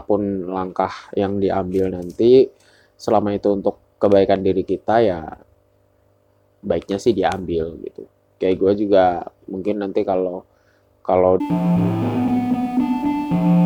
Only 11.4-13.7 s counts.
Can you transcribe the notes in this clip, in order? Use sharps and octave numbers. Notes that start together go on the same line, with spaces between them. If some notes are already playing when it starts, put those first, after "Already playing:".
Already playing: D4
F3
A2
B3
B3
B3
D4
D4
F3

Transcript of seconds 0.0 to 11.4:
pun langkah yang diambil nanti selama itu untuk kebaikan diri kita ya baiknya sih diambil gitu. Kayak gue juga mungkin nanti kalau kalau